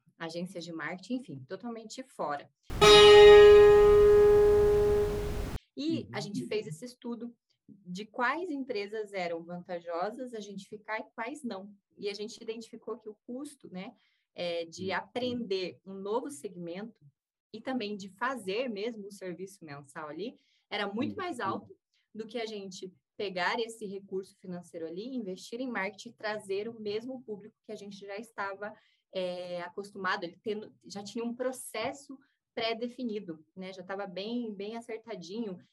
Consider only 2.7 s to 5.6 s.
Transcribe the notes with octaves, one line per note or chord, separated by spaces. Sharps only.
G#3 G#4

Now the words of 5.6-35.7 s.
E a gente fez esse estudo de quais empresas eram vantajosas a gente ficar e quais não. E a gente identificou que o custo, né, é, de aprender um novo segmento e também de fazer mesmo o serviço mensal ali, era muito mais alto do que a gente pegar esse recurso financeiro ali, investir em marketing e trazer o mesmo público que a gente já estava é, acostumado, ele tendo, já tinha um processo pré-definido, né? Já estava bem, bem acertadinho,